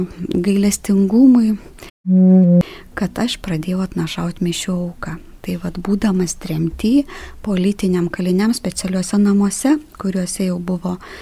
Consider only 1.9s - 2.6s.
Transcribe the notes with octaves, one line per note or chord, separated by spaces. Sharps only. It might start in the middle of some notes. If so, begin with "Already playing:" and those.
F#3
F3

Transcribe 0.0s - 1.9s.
gailestingumui,